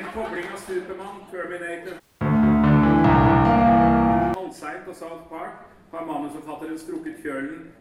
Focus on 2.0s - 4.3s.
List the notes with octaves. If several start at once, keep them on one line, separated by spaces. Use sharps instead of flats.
D2
D2
D3
E3
C2
C2
A#3
E3
A#3
A#2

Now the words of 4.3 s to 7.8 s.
Halvseint og South Park har manusforfatteren strukket kjølen